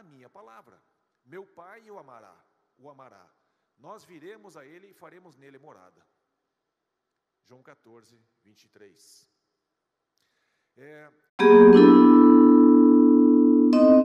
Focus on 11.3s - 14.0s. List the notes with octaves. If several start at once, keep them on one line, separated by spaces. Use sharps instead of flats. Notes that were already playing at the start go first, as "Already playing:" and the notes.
F#3 A#3 B3 G4 G#4
B3 D4 E4 A4
C4 D#4 D#5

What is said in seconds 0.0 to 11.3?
minha palavra. Meu Pai o amará, o amará. Nós viremos a ele e faremos nele morada. João 14, 23. É,